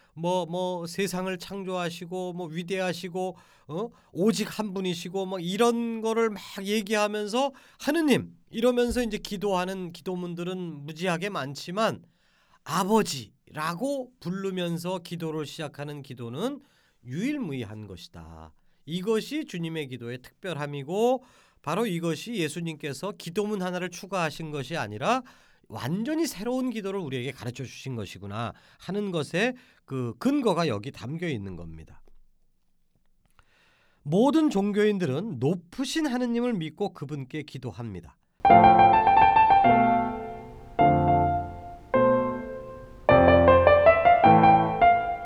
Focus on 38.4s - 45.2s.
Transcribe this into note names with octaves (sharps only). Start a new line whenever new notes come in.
G5
A2 F3 A3 F5
G5
G5
A5
G5
A5
G5
A5
G5
B2 A3 F5
F2 D3 F3 A3 F5
F5
B2 A3 C5
F2 C3 F3 D5
D5
C5
D5
E5
F5
A2 E3 A3 G5
G5
F5